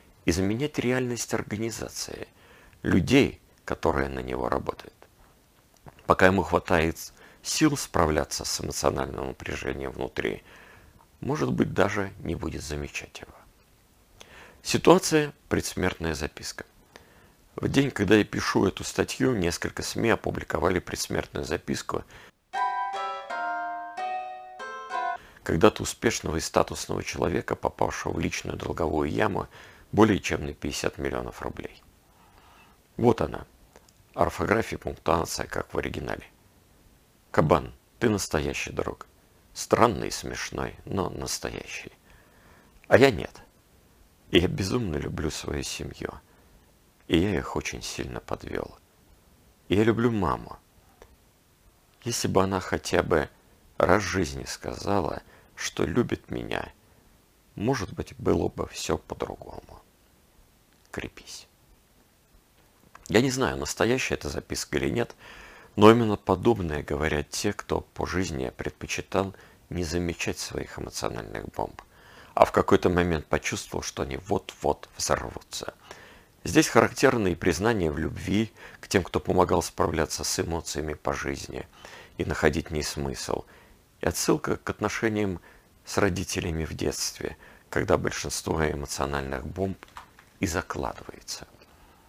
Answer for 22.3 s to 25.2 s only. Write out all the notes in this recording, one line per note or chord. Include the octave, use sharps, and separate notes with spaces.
F#4 G5 A#5 B5
G4 C#5 D5 E5
D#4 C5 F5
F#4 D#5
A4 C5
F4 B4 C5 F#5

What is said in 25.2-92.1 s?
когда-то успешного и статусного человека, попавшего в личную долговую яму более чем на 50 миллионов рублей. Вот она, орфография пунктуация, как в оригинале. Кабан, ты настоящий друг. Странный и смешной, но настоящий. А я нет. И я безумно люблю свою семью. И я их очень сильно подвел. И я люблю маму. Если бы она хотя бы раз жизни сказала, что любит меня, может быть, было бы все по-другому. Крепись. Я не знаю, настоящая эта записка или нет, но именно подобное говорят те, кто по жизни предпочитал не замечать своих эмоциональных бомб, а в какой-то момент почувствовал, что они вот-вот взорвутся. Здесь характерны и признание в любви к тем, кто помогал справляться с эмоциями по жизни и находить в ней смысл, и отсылка к отношениям с родителями в детстве, когда большинство эмоциональных бомб и закладывается.